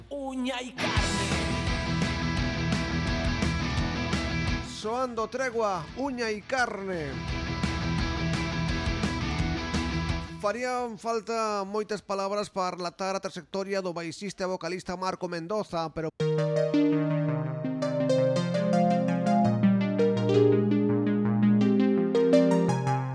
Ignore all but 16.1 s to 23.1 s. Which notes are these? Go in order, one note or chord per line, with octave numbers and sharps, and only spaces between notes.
D#3 A#4
D#3 D5
D#3 D#5
D4
D#3
D#3
C3
C3
C4
C3 D5
C4
C5
C3
F3 C5
G#3 D5
F3 F5
C4 F5
F3 G#5
G#3 F5
A#2 D#5
G3
D4
G3 A#4
A#2 A#4
G4
A#2 G#4
G#3
D4
A#2
G#3
A#2
G#3
C4 G4
C4
F3
F3 A#4
C4 D5
F3 A#5
C3 G#5
C3 G#5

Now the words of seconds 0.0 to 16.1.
uña y carne. Soando Tregua, Uña y Carne. Farían falta moitas palabras para relatar a trayectoria do baixista e vocalista Marco Mendoza, pero